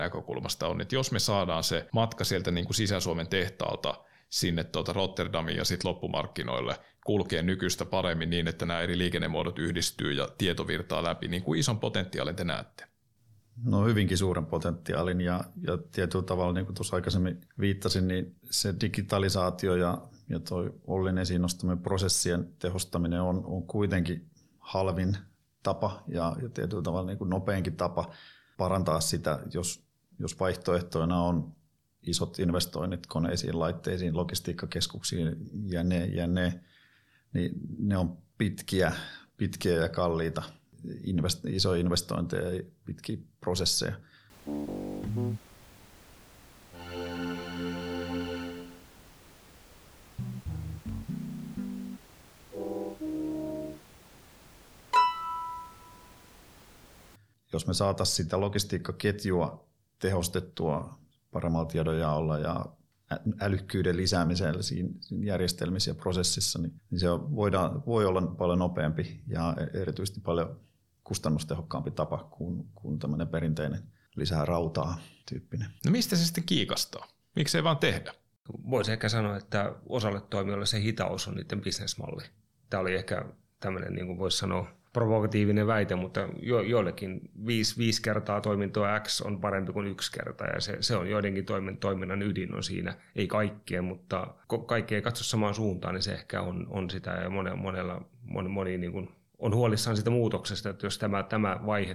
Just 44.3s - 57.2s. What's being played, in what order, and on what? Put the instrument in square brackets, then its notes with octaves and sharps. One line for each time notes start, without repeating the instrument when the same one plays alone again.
[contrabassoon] D2
G1
[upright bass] A2 G#3
[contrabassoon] B2
[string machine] F2 C4 A4 F6 F#6
[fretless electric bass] B2 F#3 G3
E2 A2 D#3
F1 C#2 F#2 A3
D#3 F#3 A3 B3
G3 B3
[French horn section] G#2 G3 E4 F#4 G#4 B4
D2 D#4
[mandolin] B5 E6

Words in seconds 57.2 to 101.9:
Jos me saataisiin sitä logistiikkaketjua tehostettua paremmalla tiedonjaolla ja älykkyyden lisäämisellä siinä, järjestelmissä ja prosessissa, niin, niin se voidaan, voi olla paljon nopeampi ja erityisesti paljon kustannustehokkaampi tapa kuin, kuin tämmöinen perinteinen lisää rautaa tyyppinen. No mistä se sitten kiikastaa? Miksi ei vaan tehdä? Voisi ehkä sanoa, että osalle toimijoille se hitaus on niiden bisnesmalli. Tämä oli ehkä tämmöinen, niin kuin voisi sanoa, provokatiivinen väite, mutta jo, joillekin viisi, viisi kertaa toimintoa X on parempi kuin yksi kerta, ja se, se on joidenkin toimin, toiminnan ydin on siinä. Ei kaikkien, mutta kaikki ei katso samaan suuntaan, niin se ehkä on, on sitä, ja monella, monella moni, moni niin kuin on huolissaan siitä muutoksesta, että jos tämä, tämä vaihe